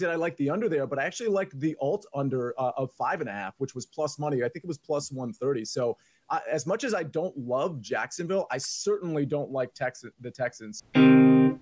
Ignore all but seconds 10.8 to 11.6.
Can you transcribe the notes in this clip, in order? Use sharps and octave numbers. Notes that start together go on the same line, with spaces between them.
C3 D#3 C4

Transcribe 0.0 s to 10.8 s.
did I like the under there, but I actually liked the alt under uh, of five and a half, which was plus money. I think it was plus one thirty. So as much as I don't love Jacksonville, I certainly don't like Texas the Texans.